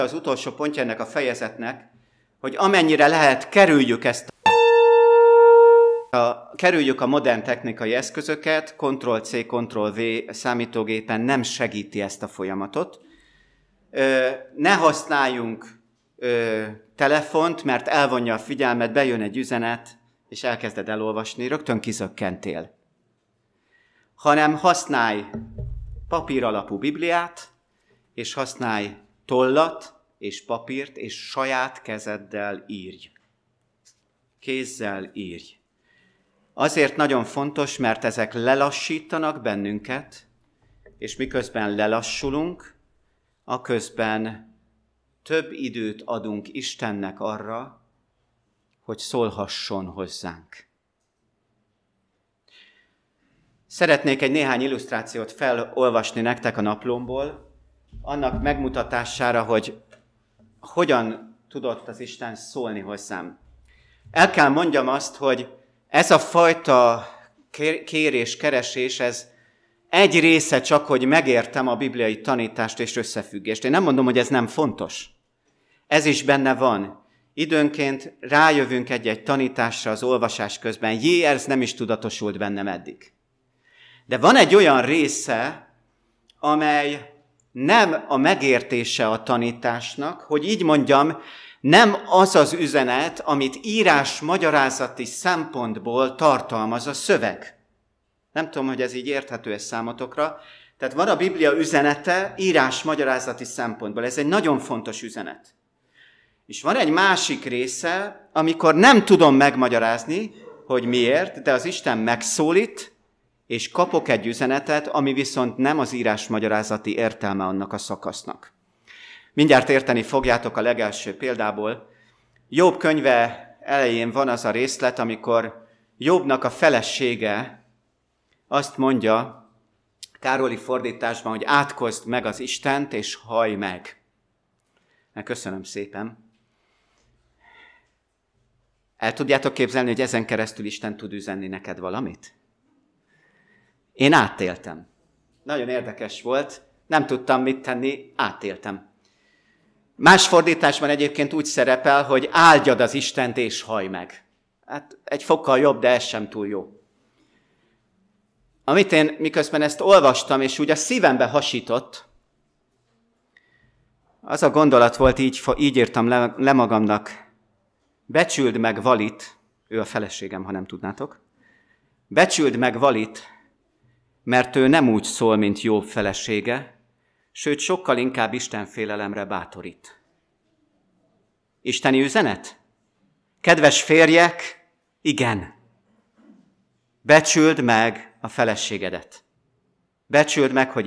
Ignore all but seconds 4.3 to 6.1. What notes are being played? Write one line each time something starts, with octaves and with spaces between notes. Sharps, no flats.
A#4 A5